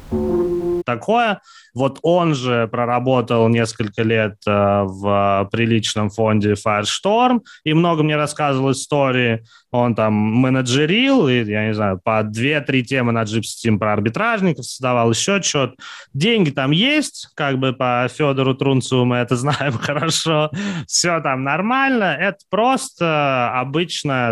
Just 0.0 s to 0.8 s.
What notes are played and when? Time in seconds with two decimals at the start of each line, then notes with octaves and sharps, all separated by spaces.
0.11 D2
0.28 F3
0.44 F3
0.60 F3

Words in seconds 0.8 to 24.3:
такое. Вот он же проработал несколько лет э, в приличном фонде Firestorm и много мне рассказывал истории. Он там менеджерил, и, я не знаю, по две-три темы на Gypsy Team про арбитражников создавал, еще что-то. Деньги там есть, как бы по Федору Трунцеву мы это знаем хорошо. Все там нормально. Это просто обычная